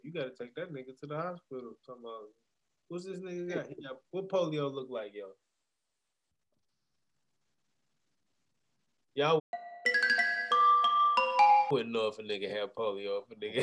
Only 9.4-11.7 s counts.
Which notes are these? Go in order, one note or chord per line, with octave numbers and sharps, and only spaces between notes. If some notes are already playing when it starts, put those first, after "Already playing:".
F5
B4 B6
G#6
G6
G#6
F5 B6
B4 D6
F5 D6
C5 B5
G#5
G5